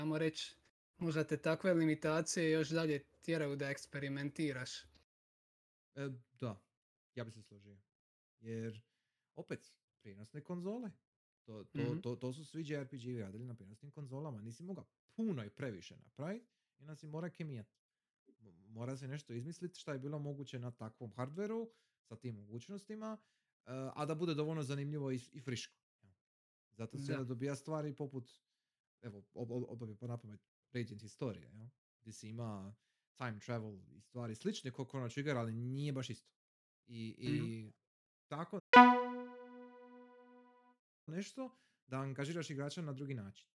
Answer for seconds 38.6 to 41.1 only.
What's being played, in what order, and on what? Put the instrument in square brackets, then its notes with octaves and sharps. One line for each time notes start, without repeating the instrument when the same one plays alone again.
[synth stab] B3 B4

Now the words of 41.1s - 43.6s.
nešto da angažiraš igrača na drugi način.